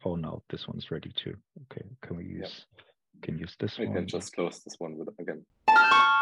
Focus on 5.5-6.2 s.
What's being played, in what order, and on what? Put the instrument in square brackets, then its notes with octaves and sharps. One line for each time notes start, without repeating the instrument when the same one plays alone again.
[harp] A5
F6
G6
C#6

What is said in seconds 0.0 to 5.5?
Oh no, this one's ready too. Okay, can we use? Yeah. Can use this we one? can just close this one with again.